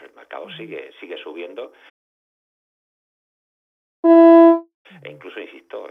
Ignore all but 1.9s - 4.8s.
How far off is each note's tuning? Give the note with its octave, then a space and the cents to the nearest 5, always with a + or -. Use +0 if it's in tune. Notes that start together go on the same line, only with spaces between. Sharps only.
E4 +20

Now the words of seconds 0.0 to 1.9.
el mercado sigue, sigue subiendo